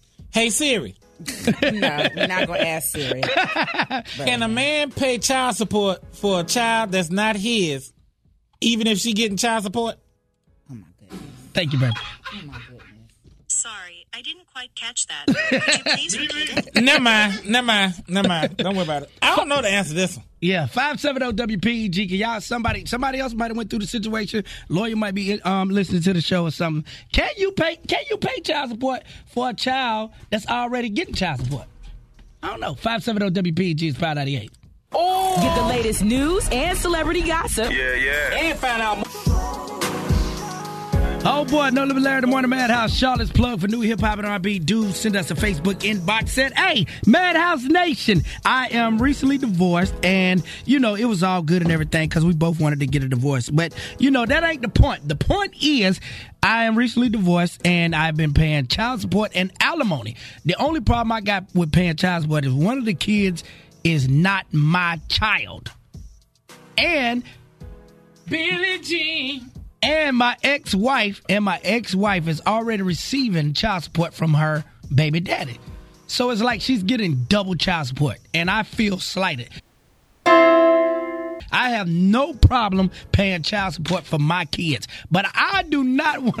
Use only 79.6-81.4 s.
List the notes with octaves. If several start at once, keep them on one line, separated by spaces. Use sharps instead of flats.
C4 E4 F4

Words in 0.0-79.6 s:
Hey Siri. no, we're not gonna ask Siri. Can a man pay child support for a child that's not his, even if she getting child support? Oh my goodness! Thank you, baby. Sorry, I didn't quite catch that. Could you please repeat it? never mind. Never mind. Never mind. Don't worry about it. I don't know the answer to this one. Yeah, five seven zero WPEG. Can y'all somebody somebody else might have went through the situation. Lawyer might be um listening to the show or something. Can you pay? Can you pay child support for a child that's already getting child support? I don't know. Five seven zero WPEG is five ninety eight. Get the latest news and celebrity gossip. Yeah, yeah. And find out Oh boy, no limit Larry the Morning Madhouse. Charlotte's plug for new hip hop and R&B. Dude, send us a Facebook inbox. Said, "Hey, Madhouse Nation, I am recently divorced, and you know it was all good and everything because we both wanted to get a divorce. But you know that ain't the point. The point is, I am recently divorced, and I've been paying child support and alimony. The only problem I got with paying child support is one of the kids is not my child, and Billie Jean." And my ex-wife and my ex-wife is already receiving child support from her baby daddy. So it's like she's getting double child support, and I feel slighted.